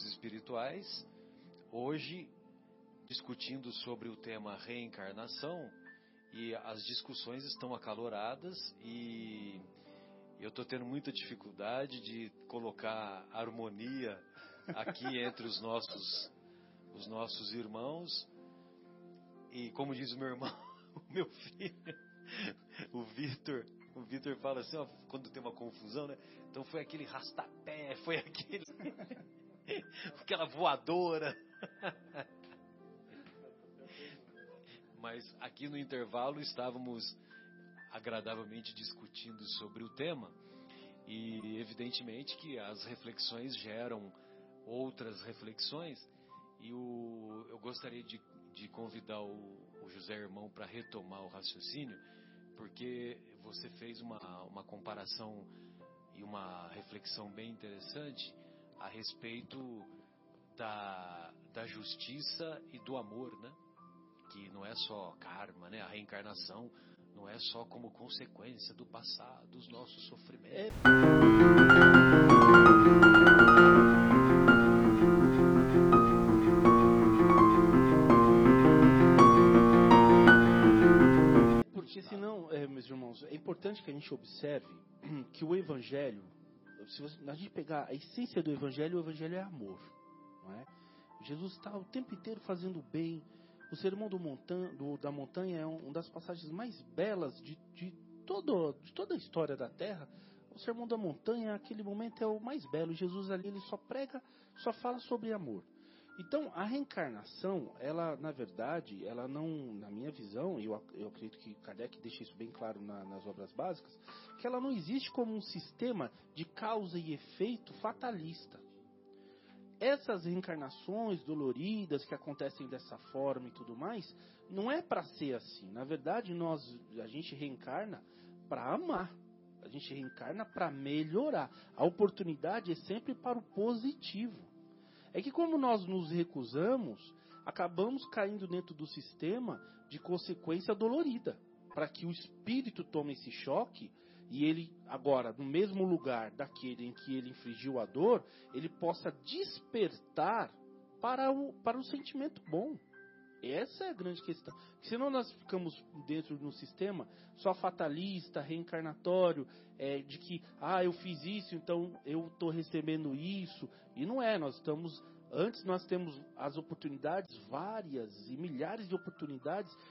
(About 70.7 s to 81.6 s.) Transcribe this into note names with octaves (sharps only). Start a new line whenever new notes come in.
C3 F#6
D#3
A2
F3
C3 F#6
F6
F3
F#6
C3 F6
D#3
A#2 C#6
C6
F3
F6
A2 D#6
F3
A2 F6
F6
F3
F#6
A#2 F6
D#6
F3 F6
D#6
A#2
F3
C3 C6
F3
A#2 F6
F3
A2
F3
C3
F3
C3
F3
A#2 D#6
F3
A2
F3
A#2 C#6
F3
A2
F3
C#6
A2 C6
F3
C3
D#3
A#2 C6
F3
C3
D#3
C3
F3
A#2 C#6
F3
A#2
F3
A#2 A#5
F3
A#2 F#6
F3
A2
F3
C3
D#3
A#2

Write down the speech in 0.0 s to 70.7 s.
Espirituais. Hoje discutindo sobre o tema reencarnação e as discussões estão acaloradas e eu estou tendo muita dificuldade de colocar harmonia aqui entre os nossos os nossos irmãos e como diz o meu irmão, o meu filho, o Vitor, o Vitor fala assim, ó, quando tem uma confusão, né? Então foi aquele rastapé, foi aquele aquela voadora. mas aqui no intervalo estávamos agradavelmente discutindo sobre o tema e evidentemente que as reflexões geram outras reflexões e o, eu gostaria de, de convidar o, o, José Irmão para retomar o raciocínio porque você fez uma, uma comparação e uma reflexão bem interessante a respeito da, da justiça e do amor, né? que não é só karma, né? A reencarnação não é só como consequência do passado, dos nossos sofrimentos. É